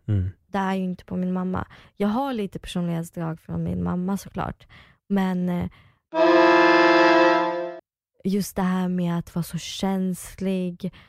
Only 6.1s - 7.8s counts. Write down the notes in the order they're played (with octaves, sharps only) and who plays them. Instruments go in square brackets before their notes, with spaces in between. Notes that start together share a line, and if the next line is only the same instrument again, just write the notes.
[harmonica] F3 E4